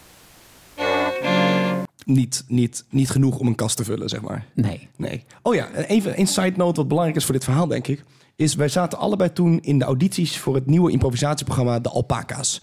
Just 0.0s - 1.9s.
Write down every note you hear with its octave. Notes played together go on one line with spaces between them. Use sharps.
F#2 D4 F#4 C5
C#3 F#3 A#3 D4 F4